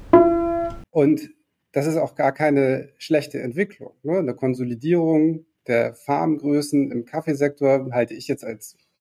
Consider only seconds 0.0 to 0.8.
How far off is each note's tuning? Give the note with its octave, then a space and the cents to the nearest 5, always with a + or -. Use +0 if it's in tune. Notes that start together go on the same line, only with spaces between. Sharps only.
E4 +40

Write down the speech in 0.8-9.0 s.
Und das ist auch gar keine schlechte Entwicklung. Ne? Eine Konsolidierung der Farmgrößen im Kaffeesektor halte ich jetzt als